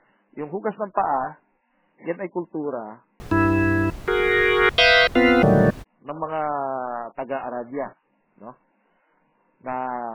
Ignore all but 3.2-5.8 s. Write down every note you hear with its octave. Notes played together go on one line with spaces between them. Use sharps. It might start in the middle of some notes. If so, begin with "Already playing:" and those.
G2 E4
F#4 G#4 A#4
B4 E5 F5 C#6 D#6 G6
B3 C4 F4 B4 F5
A#2 D3 D#3 F#3 G3 A3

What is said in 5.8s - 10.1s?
ng mga taga-Arabia, no? Na